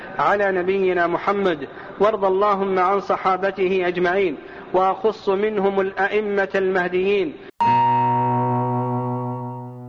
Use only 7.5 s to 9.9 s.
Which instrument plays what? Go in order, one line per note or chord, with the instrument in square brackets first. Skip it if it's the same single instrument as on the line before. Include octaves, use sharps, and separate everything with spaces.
[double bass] B2 [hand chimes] A#5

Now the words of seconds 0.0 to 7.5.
على نبينا محمد. وارض اللهم عن صحابته أجمعين. وأخص منهم الأئمة المهديين